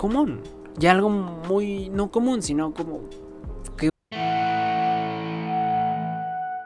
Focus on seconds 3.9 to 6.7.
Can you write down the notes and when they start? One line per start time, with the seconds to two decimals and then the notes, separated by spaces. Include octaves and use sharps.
4.12 E3 A3 F#5
5.43 F#5